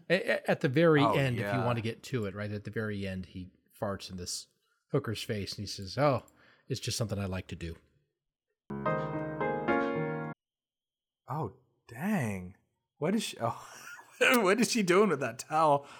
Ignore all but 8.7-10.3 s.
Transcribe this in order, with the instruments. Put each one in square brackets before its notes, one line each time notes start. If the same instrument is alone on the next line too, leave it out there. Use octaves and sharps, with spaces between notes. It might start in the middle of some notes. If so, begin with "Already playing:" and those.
Already playing: [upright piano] C#2
[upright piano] D#3 [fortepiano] C5 D#5
[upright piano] D#4
[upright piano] A#3 [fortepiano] G#4 C5
[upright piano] A#3 [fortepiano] C#4 F4
[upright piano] D#3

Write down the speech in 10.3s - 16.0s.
Oh dang! What is she? Oh, what is she doing with that towel?